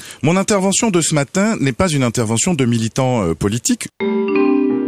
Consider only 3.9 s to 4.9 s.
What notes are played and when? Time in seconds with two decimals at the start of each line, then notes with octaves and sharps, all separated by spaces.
4.00 G3 A3
4.28 D4
4.35 C4 G4
4.70 A#2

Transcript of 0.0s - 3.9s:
mon intervention de ce matin n'est pas une intervention de militant politique.